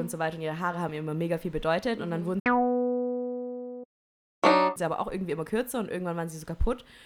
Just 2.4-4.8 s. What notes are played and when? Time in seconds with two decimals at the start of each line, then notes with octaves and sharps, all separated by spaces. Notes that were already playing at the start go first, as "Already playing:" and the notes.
2.46 B3
4.44 F#3 D4 D#4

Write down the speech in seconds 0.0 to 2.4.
und so weiter und ihre Haare haben ihr immer mega viel bedeutet und dann wurden